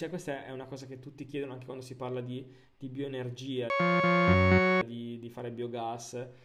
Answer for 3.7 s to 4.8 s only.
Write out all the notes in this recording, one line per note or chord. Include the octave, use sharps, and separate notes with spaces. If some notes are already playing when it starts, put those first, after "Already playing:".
Already playing: C#5
F3
F3
F#2
F#3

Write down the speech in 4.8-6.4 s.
di, di, fare biogas.